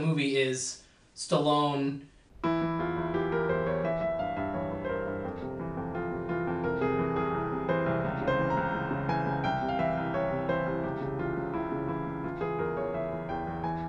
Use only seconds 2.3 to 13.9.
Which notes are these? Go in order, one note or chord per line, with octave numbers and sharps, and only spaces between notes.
E3 E4
E3
E2 F4
E2
E3 G4
E3 A#4
E2 C5
E2 C#5
E3 E5
E3 E5
G2 F5
G2 E5
E3 C#5
E3
C5
G2 A#4
G2
F2
C3
E3
F2
F2 F4
C3
E3 F4
F2
C2 A#4
C3 G#4
E3
C2 G#4
C2
C3
E3 C5
C2
C#2
C#3
C5
E3
A#5
C#2
C#2
C#3
E3 G#5
C#2
C2 G5
C3
F5
E3 E5
C2
C2 C#5
C3
E3 C5
C2
C#2 G4
C#3
E3 F4
C#2
C#2 E4
C#3
E3 E4
C#2
E3 F4
E3 G#4
E2 A#4
E2 C#5
E3 E5
E3
E2 G5
E2
E3 G#5